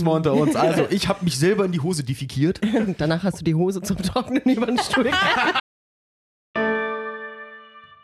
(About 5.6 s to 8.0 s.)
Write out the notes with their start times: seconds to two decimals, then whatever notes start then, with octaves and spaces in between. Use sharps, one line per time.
6.56 A3 D5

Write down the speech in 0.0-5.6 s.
mal unter uns. Also, ich habe mich selber in die Hose defekiert. Danach hast du die Hose zum Trocknen über den Stuhl.